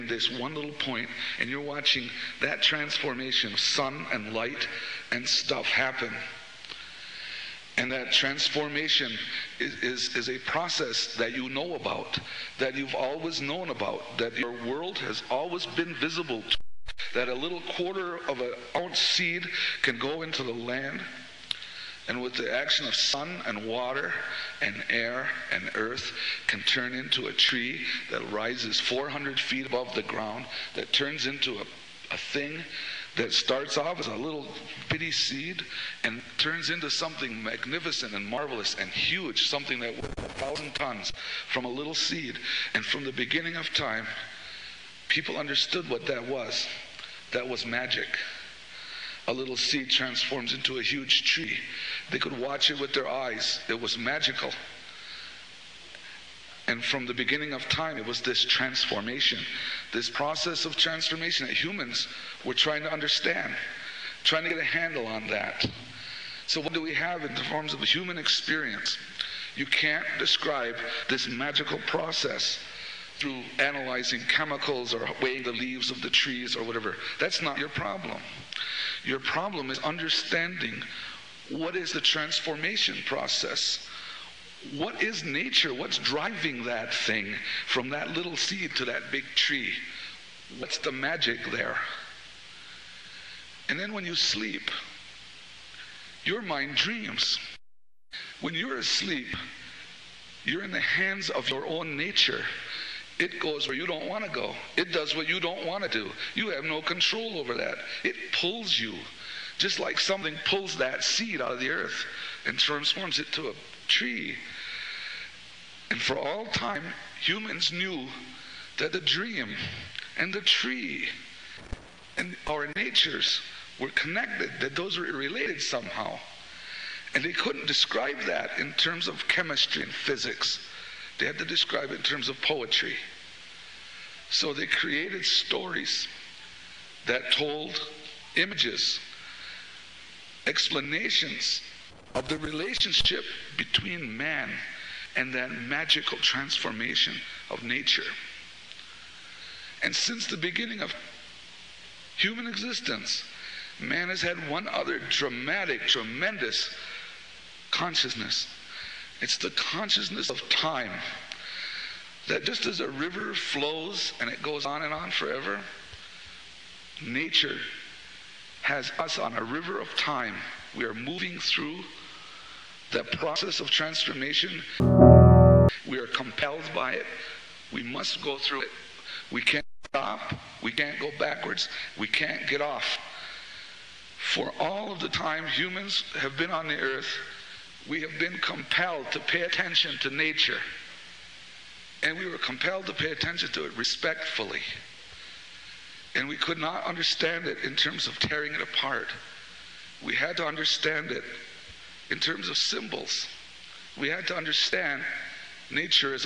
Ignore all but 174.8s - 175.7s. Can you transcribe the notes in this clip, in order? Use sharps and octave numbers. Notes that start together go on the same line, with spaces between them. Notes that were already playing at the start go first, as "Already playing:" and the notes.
Already playing: E2 B2 F#3
E2 B2 F#3